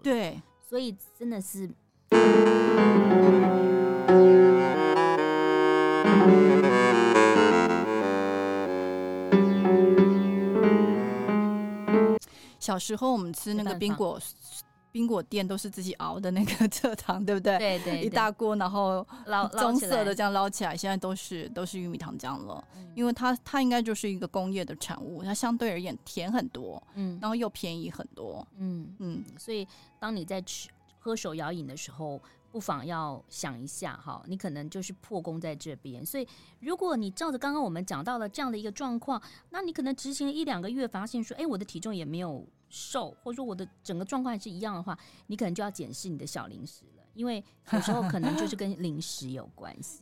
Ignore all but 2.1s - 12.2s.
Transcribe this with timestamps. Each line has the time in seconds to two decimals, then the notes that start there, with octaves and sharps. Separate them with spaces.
2.12 A#2 A3
2.23 G#3
2.34 A3
2.45 A#2
2.67 A3
2.77 B2 G#3
2.95 C3 G3
3.10 F#3
3.21 C#3
3.26 C3 G3
3.39 B2
3.43 F#3
3.48 C3
4.08 F#3
4.74 D#3
4.95 E3
5.17 D#3
6.04 D#3 G#3
6.12 G3
6.20 F#3
6.27 D3 G3
6.49 C#3
6.55 D3
6.62 C#3
6.70 B2
6.92 A#2
7.13 A2
7.35 G#2 A3
7.51 F2
7.68 F2
7.84 A2
8.01 G2
8.66 F#2
9.32 G3
9.65 F#3
9.98 G3
10.55 A3
10.62 G#2 G#3
10.95 B2
11.28 G#3
11.88 G#3
11.93 A3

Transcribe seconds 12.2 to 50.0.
小时候我们吃那个冰果。冰果店都是自己熬的那个 蔗糖，对不对？对对，对，一大锅，然后捞棕色的这样捞起来，现在都是都是玉米糖浆了，嗯、因为它它应该就是一个工业的产物，它相对而言甜很多，嗯，然后又便宜很多，嗯。嗯，所以当你在吃喝手摇饮的时候，不妨要想一下哈，你可能就是破功在这边。所以如果你照着刚刚我们讲到了这样的一个状况，那你可能执行了一两个月，发现说，哎，我的体重也没有。瘦，或者说我的整个状况是一样的话，你可能就要检视你的小零食了，因为有时候可能就是跟零食有关系。